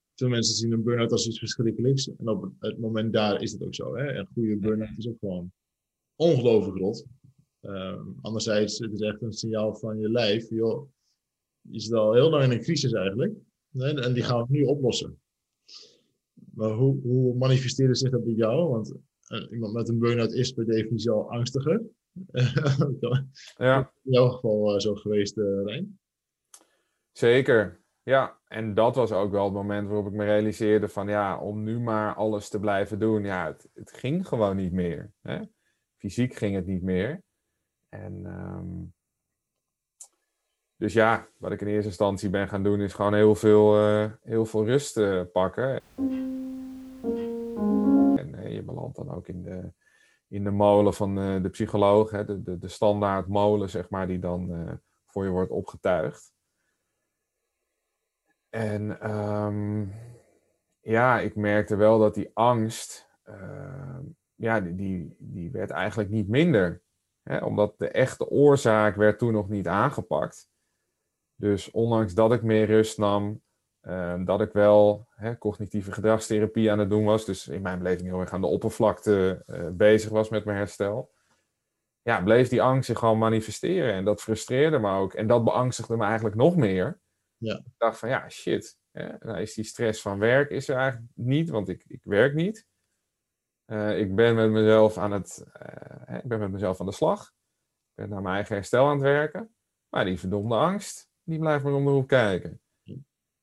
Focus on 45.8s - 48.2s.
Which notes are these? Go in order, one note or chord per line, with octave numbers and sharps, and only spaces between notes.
C4
A#3
G#3
C4
C#4
F4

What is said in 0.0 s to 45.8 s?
veel mensen zien een burn-out als iets verschrikkelijks. En op het moment daar is het ook zo, hè? Een goede burn-out is ook gewoon ongelooflijk rot. Uh, anderzijds, het is echt een signaal van je lijf. Joh, je zit al heel lang in een crisis eigenlijk. Nee, en die gaan we nu oplossen. Maar hoe, hoe zich dat bij jou? Want uh, iemand met een burn-out is per definitie al angstiger. ja. In jouw geval uh, zo geweest, uh, Rijn? Zeker. Ja, en dat was ook wel het moment waarop ik me realiseerde van ja, om nu maar alles te blijven doen. Ja, het, het ging gewoon niet meer. Hè? fysiek ging het niet meer. En um, dus ja, wat ik in eerste instantie ben gaan doen, is gewoon heel veel, uh, heel veel rust uh, pakken.